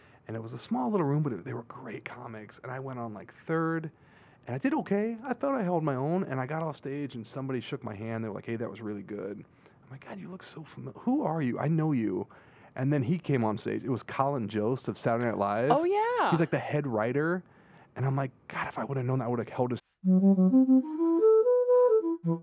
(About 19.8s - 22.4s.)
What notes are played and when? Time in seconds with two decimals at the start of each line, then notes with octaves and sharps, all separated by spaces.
20.04 F#3
20.20 G3
20.35 F#3
20.51 C4
20.66 C4
20.81 D#4
20.96 E4
21.20 A4
21.43 B4
21.66 B4
21.89 A4
22.01 E4
22.23 E3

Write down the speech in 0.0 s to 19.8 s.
and it was a small little room, but it, they were great comics. And I went on like third, and I did okay. I felt I held my own, and I got off stage, and somebody shook my hand. They were like, "Hey, that was really good." I'm like, "God, you look so familiar. Who are you? I know you." And then he came on stage. It was Colin Jost of Saturday Night Live. Oh, yeah. He's like the head writer. And I'm like, God, if I would have known that, I would have held his